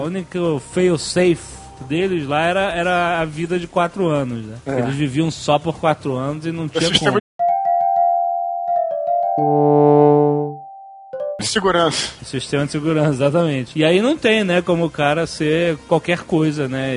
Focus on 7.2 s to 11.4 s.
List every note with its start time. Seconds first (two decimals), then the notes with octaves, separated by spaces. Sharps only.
7.39 F5
7.49 G5
7.65 F5
7.81 G5
7.96 F5
8.68 F5
8.76 E5
8.91 D5
9.07 F5
9.23 G5
9.38 D3 G5
11.13 C5
11.20 D5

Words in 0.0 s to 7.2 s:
O único fail safe deles lá era, era a vida de quatro anos, né? É. Eles viviam só por quatro anos e não O tinha sistema como.